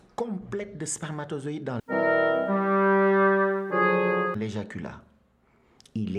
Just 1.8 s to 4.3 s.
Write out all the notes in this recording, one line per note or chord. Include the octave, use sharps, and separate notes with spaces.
B2 E3 G3 C4 A#4
G3
D3 F3 F#3 F#4 G#4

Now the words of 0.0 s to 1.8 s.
complète de spermatozoïdes dans